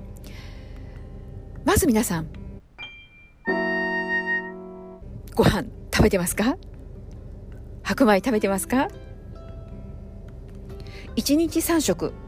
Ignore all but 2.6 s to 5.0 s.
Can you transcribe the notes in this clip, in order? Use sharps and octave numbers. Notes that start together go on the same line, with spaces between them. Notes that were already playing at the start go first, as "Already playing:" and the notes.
D7 G7
F#3 A#3 E4 A#5